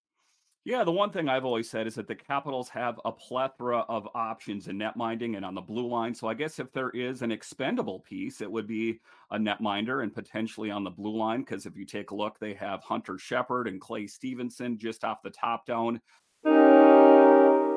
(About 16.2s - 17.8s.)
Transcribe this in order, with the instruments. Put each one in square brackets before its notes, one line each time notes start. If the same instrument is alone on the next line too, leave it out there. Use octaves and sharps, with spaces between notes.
[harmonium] C#4 G4 A#4 [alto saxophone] D#4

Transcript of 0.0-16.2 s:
Yeah, the one thing I've always said is that the Capitals have a plethora of options in net minding and on the blue line. So I guess if there is an expendable piece, it would be a netminder and potentially on the blue line. Because if you take a look, they have Hunter Shepard and Clay Stevenson just off the top down